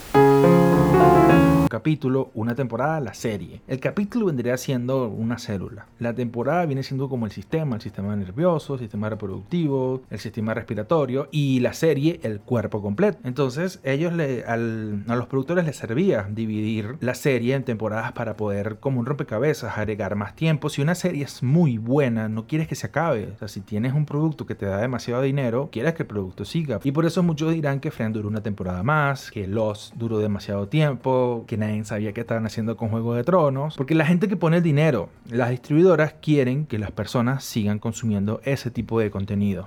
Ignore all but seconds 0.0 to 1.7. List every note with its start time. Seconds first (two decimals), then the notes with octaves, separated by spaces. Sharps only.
0.14 C#3 G#4
0.44 F3
0.72 D2
0.94 F#4
1.00 D2 F4
1.15 E4
1.28 E2 C#4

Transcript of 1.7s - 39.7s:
capítulo, una temporada, la serie. El capítulo vendría siendo una célula. La temporada viene siendo como el sistema, el sistema nervioso, el sistema reproductivo, el sistema respiratorio y la serie el cuerpo completo. Entonces, ellos le, a los productores les servía dividir la serie en temporadas para poder, como un rompecabezas, agregar más tiempo si una serie es muy buena, no quieres que se acabe. O sea, si tienes un producto que te da demasiado dinero, quieres que el producto siga. Y por eso muchos dirán que Friends duró una temporada más, que Lost duró demasiado tiempo, que nadie sabía qué estaban haciendo con Juego de Tronos. Porque la gente que pone el dinero, las distribuidoras quieren que las personas sigan consumiendo ese tipo de contenido.